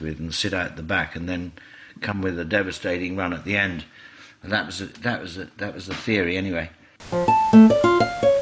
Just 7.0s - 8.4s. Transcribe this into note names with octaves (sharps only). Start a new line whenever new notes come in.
F3
A5
A3
D5
F4
F5
C#5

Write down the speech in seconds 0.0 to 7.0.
with and sit out the back, and then come with a devastating run at the end. And that was a, that was a, that was the theory anyway.